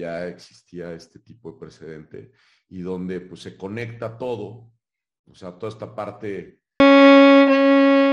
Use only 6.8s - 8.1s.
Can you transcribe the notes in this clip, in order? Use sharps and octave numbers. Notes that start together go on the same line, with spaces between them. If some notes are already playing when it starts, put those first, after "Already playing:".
Already playing: C#4
C#4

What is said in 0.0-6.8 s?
ya existía este tipo de precedente y donde pues se conecta todo, o sea, toda esta parte